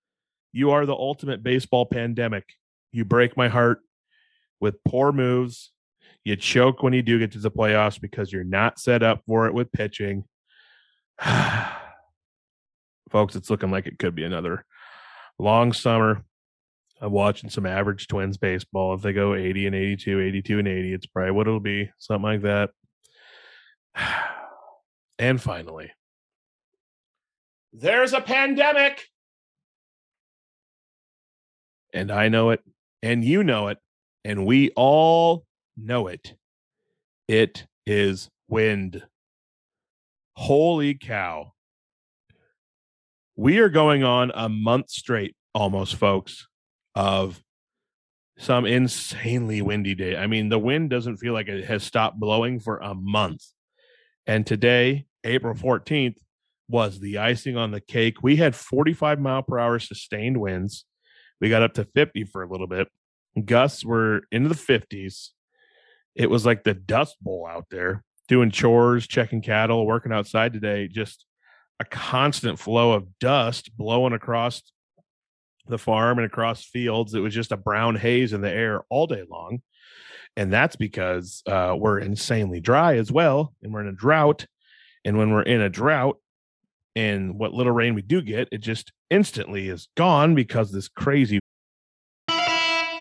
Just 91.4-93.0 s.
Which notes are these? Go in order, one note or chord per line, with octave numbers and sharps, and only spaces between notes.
E4
F5
E4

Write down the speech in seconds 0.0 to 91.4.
you are the ultimate baseball pandemic. You break my heart with poor moves. You choke when you do get to the playoffs because you're not set up for it with pitching. Folks, it's looking like it could be another long summer of watching some average twins baseball. If they go 80 and 82, 82 and 80, it's probably what it'll be, something like that. And finally, there's a pandemic and I know it, and you know it, and we all know it. It is wind. Holy cow. We are going on a month straight, almost, folks, of some insanely windy day. I mean, the wind doesn't feel like it has stopped blowing for a month. And today, April 14th, was the icing on the cake. We had 45 mile per hour sustained winds. We got up to 50 for a little bit. Gusts were into the 50s. It was like the dust bowl out there, doing chores, checking cattle, working outside today. Just a constant flow of dust blowing across the farm and across fields. It was just a brown haze in the air all day long. And that's because uh, we're insanely dry as well. And we're in a drought. And when we're in a drought, and what little rain we do get, it just instantly is gone because this crazy